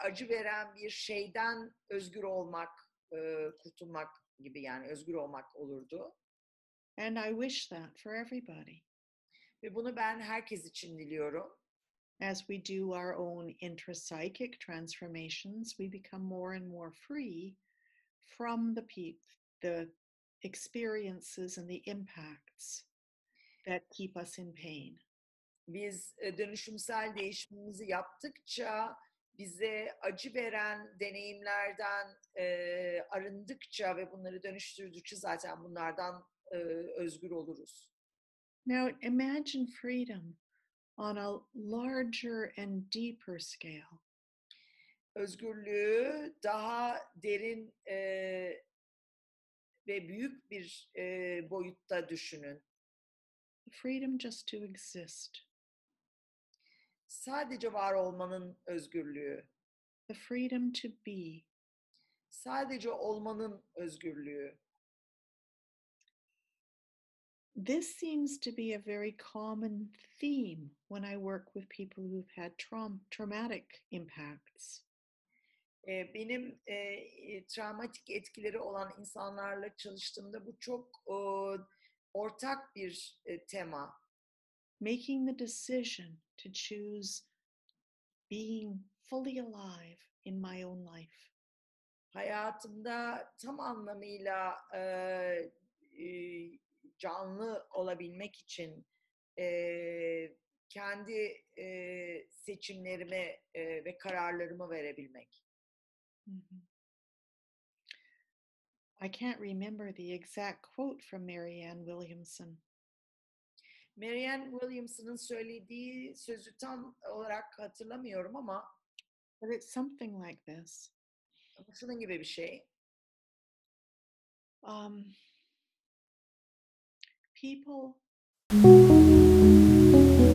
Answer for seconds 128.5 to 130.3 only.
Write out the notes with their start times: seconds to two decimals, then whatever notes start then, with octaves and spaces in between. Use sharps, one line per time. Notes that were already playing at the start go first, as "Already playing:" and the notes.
Already playing: G#3
128.64 B2 F#4
128.90 E2 D#4
129.16 E2
129.42 G#3
129.68 B2
129.94 E2 C#4
130.19 B3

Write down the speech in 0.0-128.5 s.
acı veren bir şeyden özgür olmak, e, kurtulmak gibi yani özgür olmak olurdu. And I wish that for everybody. Ve bunu ben herkes için diliyorum. As we do our own intrapsychic transformations, we become more and more free from the pe- the experiences and the impacts that keep us in pain. Biz e, dönüşümsel değişimimizi yaptıkça, bize acı veren deneyimlerden e, arındıkça ve bunları dönüştürdükçe zaten bunlardan e, özgür oluruz. Now imagine freedom on a larger and deeper scale. Özgürlüğü daha derin e, ve büyük bir e, boyutta düşünün. Freedom just to exist. Sadece var olmanın özgürlüğü, The freedom to be. sadece olmanın özgürlüğü. This seems to be a very common theme when I work with people who've had traum- traumatic impacts. Benim e, travmatik etkileri olan insanlarla çalıştığımda bu çok e, ortak bir e, tema. Making the decision to choose being fully alive in my own life. Hayatımda tam anlamıyla e, e, canlı olabilmek için e, kendi e, seçimlerimi e, ve kararlarımı verebilmek. Mhm. I can't remember the exact quote from Marianne Williamson, Marianne Williamson'ın söylediği sözü tam olarak hatırlamıyorum ama but it's something like this. şunun gibi bir şey. Um, people